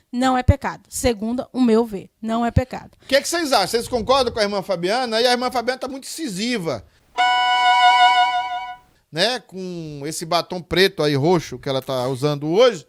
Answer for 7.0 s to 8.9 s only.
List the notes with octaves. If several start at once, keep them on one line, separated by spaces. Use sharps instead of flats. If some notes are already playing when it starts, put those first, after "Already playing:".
F#5 B5